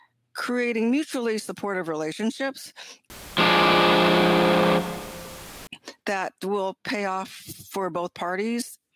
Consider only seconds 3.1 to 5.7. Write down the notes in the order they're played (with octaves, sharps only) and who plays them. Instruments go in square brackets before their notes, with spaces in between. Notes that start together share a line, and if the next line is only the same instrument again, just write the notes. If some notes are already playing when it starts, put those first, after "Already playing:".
[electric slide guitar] F3 G#3 D4